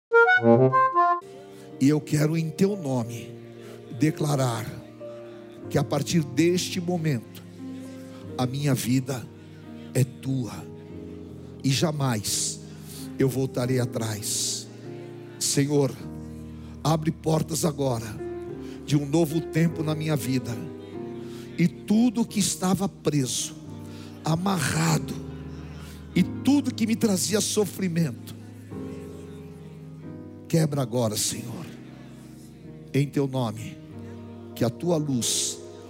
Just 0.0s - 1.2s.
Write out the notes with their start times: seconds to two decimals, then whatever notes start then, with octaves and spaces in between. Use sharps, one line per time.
0.14 A#4
0.27 F#5
0.39 A#2
0.55 C3
0.72 C5
0.95 F4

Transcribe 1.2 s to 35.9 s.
E eu quero em teu nome declarar que a partir deste momento a minha vida é tua e jamais eu voltarei atrás. Senhor, abre portas agora de um novo tempo na minha vida. E tudo que estava preso, amarrado, e tudo que me trazia sofrimento, Quebra agora, Senhor, em teu nome, que a tua luz